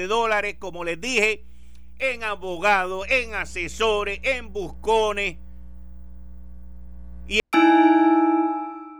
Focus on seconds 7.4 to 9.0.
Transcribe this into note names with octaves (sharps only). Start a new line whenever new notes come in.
D#4 E4 G#5 E6 D7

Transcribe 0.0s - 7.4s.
de dólares, como les dije, en abogados, en asesores, en buscones y